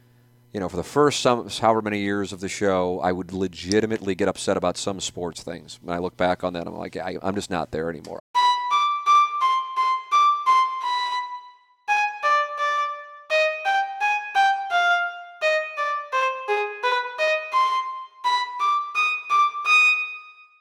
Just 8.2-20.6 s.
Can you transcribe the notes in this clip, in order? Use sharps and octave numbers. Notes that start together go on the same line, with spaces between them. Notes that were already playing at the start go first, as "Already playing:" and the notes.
B5
D6
D6
C6
C6
D6
C6
B5
G#5
D5
D5
D#5
G5
G#5
G5
F5
D#5
D5
C5
G#4
B4
D#5
C6
B5
D6
D#6
D6
D#6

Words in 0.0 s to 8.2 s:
You know, for the first some however many years of the show, I would legitimately get upset about some sports things. When I look back on that, I'm like, I, I'm just not there anymore.